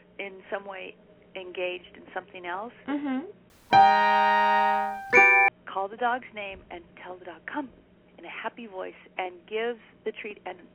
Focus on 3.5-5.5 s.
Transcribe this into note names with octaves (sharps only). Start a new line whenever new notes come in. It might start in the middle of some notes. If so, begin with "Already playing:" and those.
G#3 G5 A#5
G4 B4 A6 C#7 D7